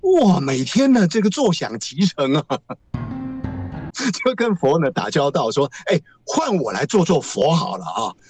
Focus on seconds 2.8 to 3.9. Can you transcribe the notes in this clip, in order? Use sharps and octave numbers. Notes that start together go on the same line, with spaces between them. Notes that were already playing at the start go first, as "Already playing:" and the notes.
A#2 D#3
C4
F#2 C4
C#2 D#3 E3